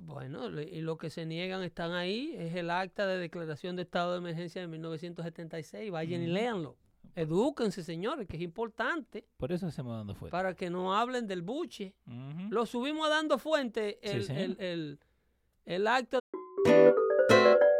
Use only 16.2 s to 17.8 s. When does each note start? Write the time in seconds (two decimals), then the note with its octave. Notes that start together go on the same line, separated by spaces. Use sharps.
16.34 F#4
16.58 G4
16.65 E3 B3 D4 F#4
16.77 G4
16.86 B4
16.97 A4
17.10 D5
17.19 C5
17.29 A3 C4 F#4 B4 C5 E5
17.45 B4 D5
17.61 D5 F#5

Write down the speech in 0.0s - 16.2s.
Bueno, y lo que se niegan están ahí, es el acta de declaración de estado de emergencia de 1976. Vayan y Ujú. léanlo. Edúquense, señores, que es importante Por eso hacemos dando fuerte. para que no hablen del buche. Lo subimos a dando fuente, el, Sí, el, el- el acta